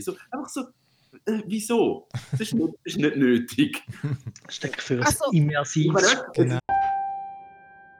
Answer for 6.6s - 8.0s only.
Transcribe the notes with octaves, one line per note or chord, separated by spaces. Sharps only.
G5